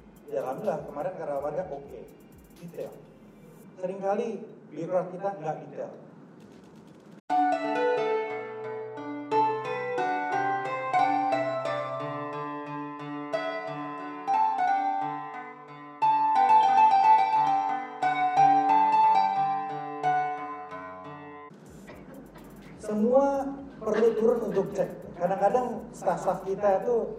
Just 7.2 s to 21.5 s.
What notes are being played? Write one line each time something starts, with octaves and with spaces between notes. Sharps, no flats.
D4 F#5
E5
A3
B4
A3 A4
B2
B2
D4
C3 A4
G3 B4
D4 F#4
C3 G4
C3 C5
F#5
D4 G5
C3 E5
C3 D5
D3
D3
D3
D3
F#3 E5
D3
F#3
G5
C4 A5
F#5
D4 G5
D3
B3
D3
D3 A5
B3 G5
A5
G5
B3
A5
G5
B3 A5
G5
D3 A5
G5
B3
D3 F#5
D3 G5
G3 A5
A5
G3
G5
D3
D3
D3 F#5
F#2
F#2
D3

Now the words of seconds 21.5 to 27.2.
Semua perlu turun untuk cek. Kadang-kadang staff-staff kita itu